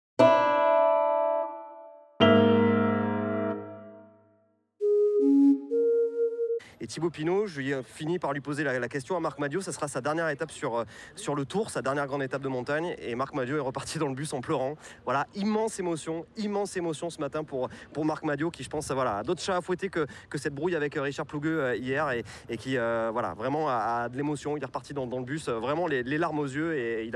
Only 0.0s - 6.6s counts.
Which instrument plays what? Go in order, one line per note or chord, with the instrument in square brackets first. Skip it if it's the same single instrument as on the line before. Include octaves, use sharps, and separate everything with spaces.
[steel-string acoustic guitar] D4 E4
[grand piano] G#2 A#3 E5 F7 G7
[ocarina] G#4
C#4
A#4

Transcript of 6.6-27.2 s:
Et Thibaut Pinot, je lui ai fini par lui poser la, la question à Marc Madio. Ça sera sa dernière étape sur, euh, sur le tour, sa dernière grande étape de montagne. Et Marc Madio est reparti dans le bus en pleurant. Voilà, immense émotion, immense émotion ce matin pour, pour Marc Madio qui, je pense, voilà, a d'autres chats à fouetter que, que cette brouille avec euh, Richard Plougueux euh, hier et, et qui, euh, voilà, vraiment a, a de l'émotion. Il est reparti dans, dans le bus, vraiment les, les larmes aux yeux et il